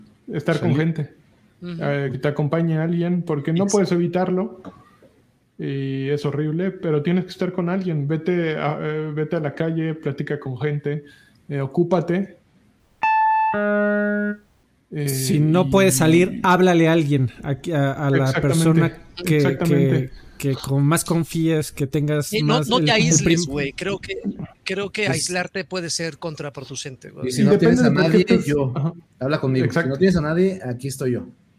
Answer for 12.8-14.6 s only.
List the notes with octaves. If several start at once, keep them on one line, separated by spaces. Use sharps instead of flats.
A5
G#3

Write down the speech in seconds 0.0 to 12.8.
estar con gente, eh, que te acompañe alguien, porque no puedes evitarlo y es horrible, pero tienes que estar con alguien. Vete a, eh, vete a la calle, platica con gente, eh, ocúpate.